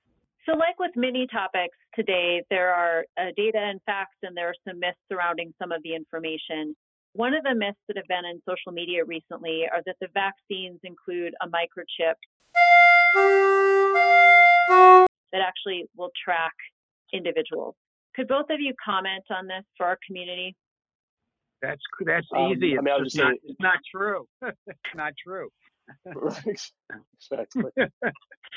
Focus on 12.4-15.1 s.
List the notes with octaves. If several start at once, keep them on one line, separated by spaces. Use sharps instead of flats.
F5
G4
F5
F#4